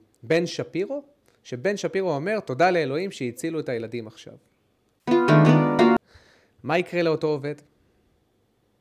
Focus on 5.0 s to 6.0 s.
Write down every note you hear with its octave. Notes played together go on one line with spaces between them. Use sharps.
B3 F4
D#3 G#3 A3 D4
G#3 B3 A#4 D5
A#3 F4 F#4 F5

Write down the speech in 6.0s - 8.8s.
מה יקרה לאותו עובד?